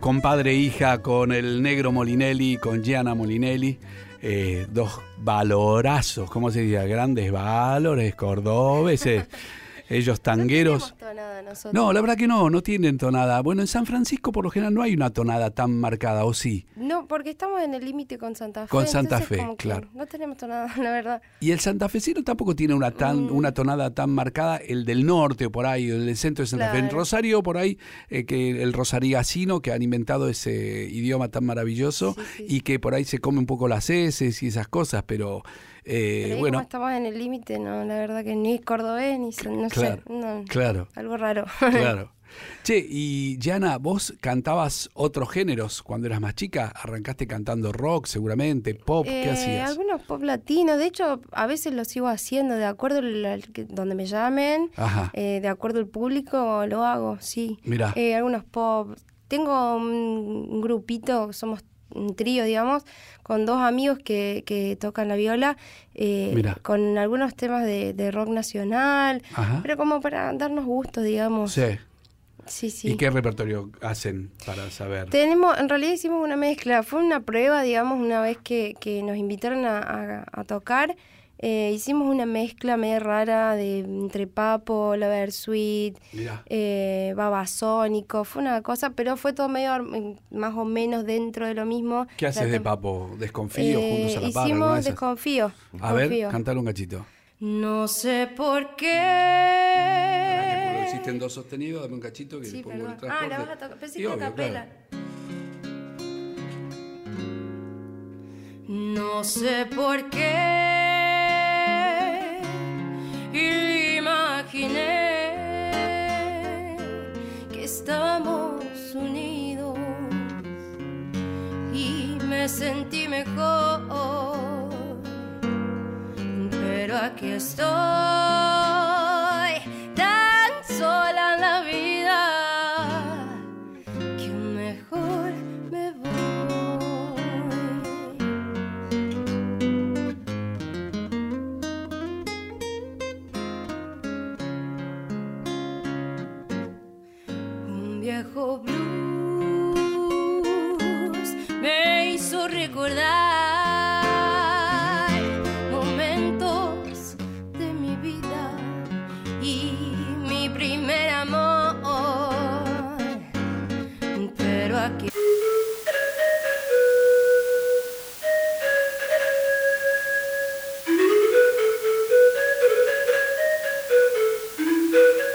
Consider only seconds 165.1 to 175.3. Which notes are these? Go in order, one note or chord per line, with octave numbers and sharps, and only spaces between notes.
G#4
A4
D#5
C#5
D#5
C#5
B4
D#5
C#5
C#5
D#5
C#5
E4
F#4
G#4
A4
B4
A4
A4
B4
C#5
B4
A4
B4
C#5
B4
C#5
D#5
C#5
B4
A4
D#4
E4
B4
C#5